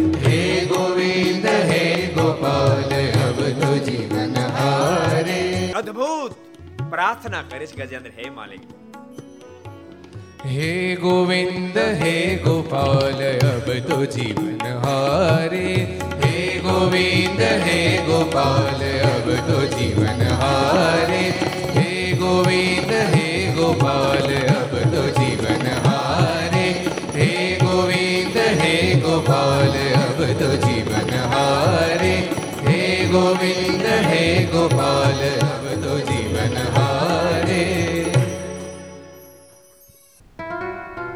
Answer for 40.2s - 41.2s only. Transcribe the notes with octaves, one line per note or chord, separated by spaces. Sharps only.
E4
F4
G3 F#4
B2 F4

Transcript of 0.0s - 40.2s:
હે ગોવિંદ હે ગોપાલ અબ તો જીવન હારે અદ્ભુત પ્રાર્થના કરે છે ગજેન્દ્ર હે માલિક હે ગોવિંદ હે ગોપાલ અબ તો જીવન હારે गोपाल અબ તો જીવન હારે હે ગોવિંદ હે ગોપાલ અબ તો જીવન હારે હે ગોવિંદ હે ગોપાલ અબ તો જીવન હારે હે ગોવિંદ હે ગોપાલ અબ તો જીવન હારે